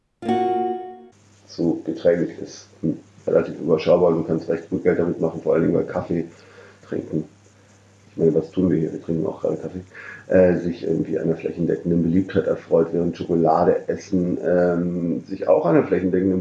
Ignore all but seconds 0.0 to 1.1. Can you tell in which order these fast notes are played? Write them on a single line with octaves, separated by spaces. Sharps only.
F4 A#3 F#4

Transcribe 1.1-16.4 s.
zu Getränk ist relativ überschaubar. Du kannst recht gut Geld damit machen, vor allen Dingen bei Kaffee trinken ich meine, was tun wir hier? Wir trinken auch gerade Kaffee, äh, sich irgendwie einer flächendeckenden Beliebtheit erfreut, während Schokolade essen ähm, sich auch einer flächendeckenden